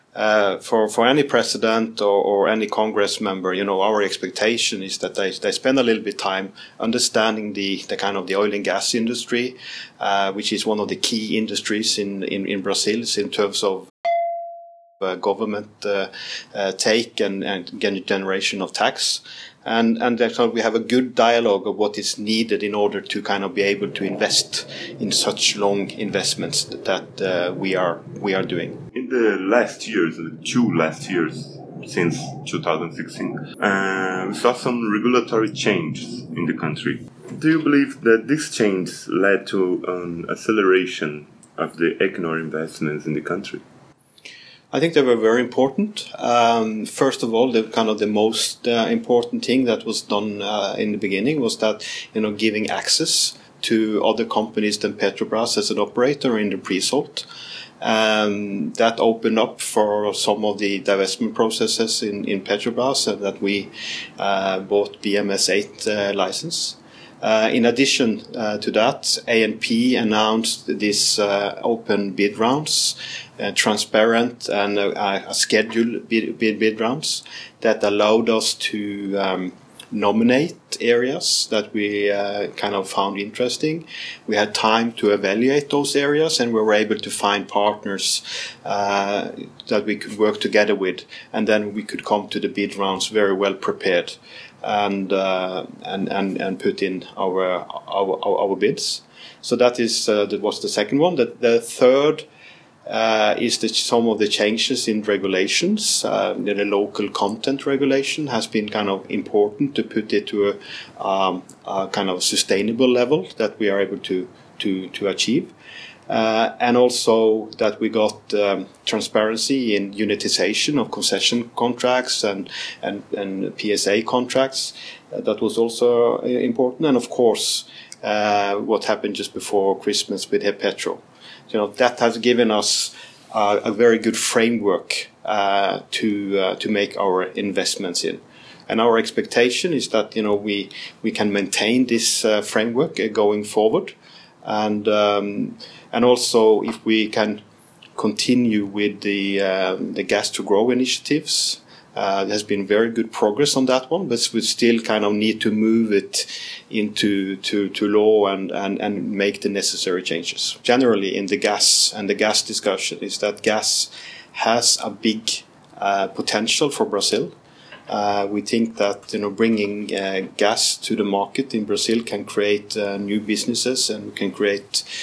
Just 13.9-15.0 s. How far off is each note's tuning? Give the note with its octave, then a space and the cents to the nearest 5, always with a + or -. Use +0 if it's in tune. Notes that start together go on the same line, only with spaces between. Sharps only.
F5 -40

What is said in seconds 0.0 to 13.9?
uh, for for any president or, or, any Congress member, you know, our expectation is that they, they spend a little bit time understanding the, the kind of the oil and gas industry, uh, which is one of the key industries in in, in Brazil in terms of